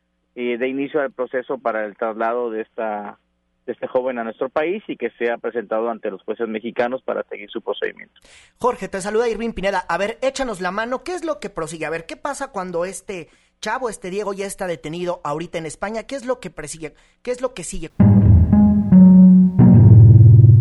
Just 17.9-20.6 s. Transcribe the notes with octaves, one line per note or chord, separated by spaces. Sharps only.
F#1 G#2 G3 G#3
G1 E2
G#3
F#3
B2 F#3 A#3
F#2 A2 C3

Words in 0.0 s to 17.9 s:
eh, dé inicio al proceso para el traslado de esta de este joven a nuestro país y que sea presentado ante los jueces mexicanos para seguir su procedimiento. Jorge, te saluda Irving Pineda. A ver, échanos la mano, ¿qué es lo que prosigue? A ver, ¿qué pasa cuando este chavo, este Diego ya está detenido ahorita en España. ¿Qué es lo que persigue? ¿Qué es lo que sigue?